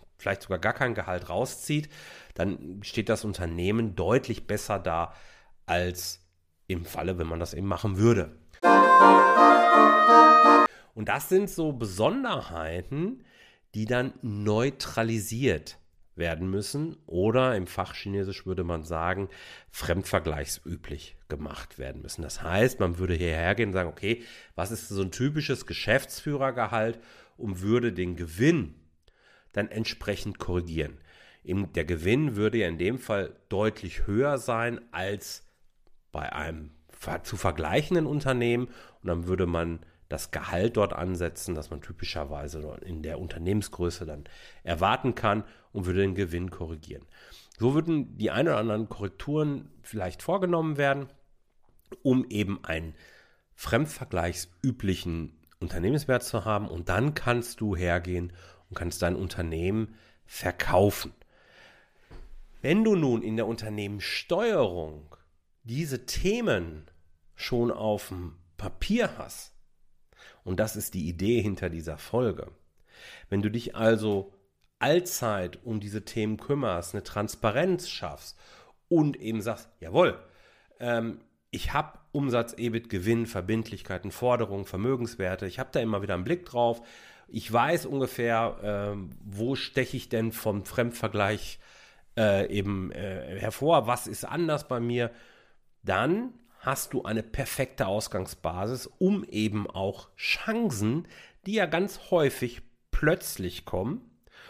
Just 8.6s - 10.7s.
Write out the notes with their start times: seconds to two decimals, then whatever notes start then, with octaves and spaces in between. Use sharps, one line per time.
8.63 G3 A#3 D4 F4 C5
8.82 C5
8.99 G3 D4 F4 A#4
9.18 C5
9.36 A#3 D4 F4 D#5
9.49 F5
9.62 D#5
9.71 A3 D4 F4
10.08 A#3 D#4
10.44 A#3 D4 F4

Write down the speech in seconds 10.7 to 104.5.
Und das sind so Besonderheiten, die dann neutralisiert werden müssen oder im Fachchinesisch würde man sagen, fremdvergleichsüblich gemacht werden müssen. Das heißt, man würde hierher gehen und sagen, okay, was ist so ein typisches Geschäftsführergehalt und würde den Gewinn dann entsprechend korrigieren. Der Gewinn würde ja in dem Fall deutlich höher sein als bei einem zu vergleichenden Unternehmen und dann würde man das Gehalt dort ansetzen, das man typischerweise in der Unternehmensgröße dann erwarten kann und würde den Gewinn korrigieren. So würden die ein oder anderen Korrekturen vielleicht vorgenommen werden, um eben einen fremdvergleichsüblichen Unternehmenswert zu haben und dann kannst du hergehen und kannst dein Unternehmen verkaufen. Wenn du nun in der Unternehmenssteuerung diese Themen schon auf dem Papier hast, und das ist die Idee hinter dieser Folge, wenn du dich also allzeit um diese Themen kümmerst, eine Transparenz schaffst und eben sagst, jawohl, ähm, ich habe Umsatz, EBIT, Gewinn, Verbindlichkeiten, Forderungen, Vermögenswerte, ich habe da immer wieder einen Blick drauf, ich weiß ungefähr, ähm, wo steche ich denn vom Fremdvergleich äh, eben äh, hervor, was ist anders bei mir, dann hast du eine perfekte Ausgangsbasis, um eben auch Chancen, die ja ganz häufig plötzlich kommen